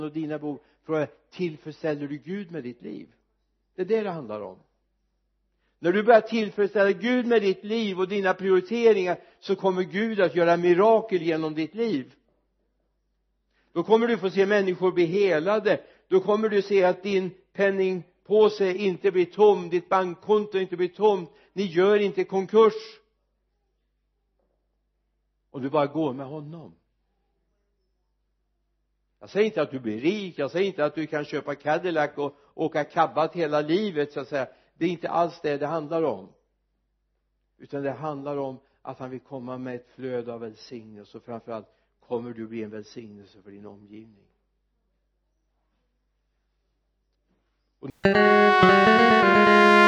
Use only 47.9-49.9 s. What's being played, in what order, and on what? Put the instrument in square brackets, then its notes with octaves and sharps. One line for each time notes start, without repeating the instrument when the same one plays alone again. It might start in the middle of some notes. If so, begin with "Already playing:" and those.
[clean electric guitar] G3
[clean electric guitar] G#3 [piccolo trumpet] F#4
[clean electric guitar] F#3
G3
A3
A#3
A3
[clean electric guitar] G3 [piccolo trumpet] F4
[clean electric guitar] G#3
G#3